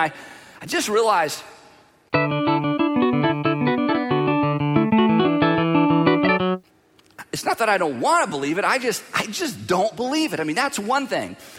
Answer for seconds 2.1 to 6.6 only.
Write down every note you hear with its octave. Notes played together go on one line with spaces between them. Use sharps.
D3 B4 E5
D4
D3 E4 A4
D4
D4 E4
B3
F#4
D3
E4 A4
D3
D3 E4 A4
B3
F#4 B4
D4
E4 A4
B3
D3 F#4
D4
D3
D3
A3 E4
A3
F#4
E3
F#4
D4
E3 E4 A4
E3
D4
E3
D4 F#4 B4
F#3 E5
A4 D5
F#3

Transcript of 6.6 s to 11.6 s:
it's not that I don't want to believe it, I just, I just don't believe it. I mean, that's one thing.